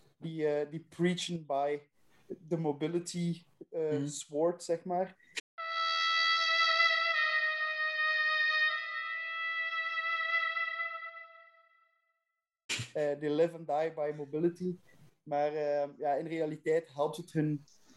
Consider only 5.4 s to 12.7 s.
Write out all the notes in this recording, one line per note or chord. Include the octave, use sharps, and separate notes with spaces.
E5
D#5
E5